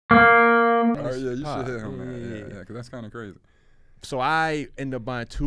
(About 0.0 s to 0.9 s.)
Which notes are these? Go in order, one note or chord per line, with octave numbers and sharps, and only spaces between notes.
A#3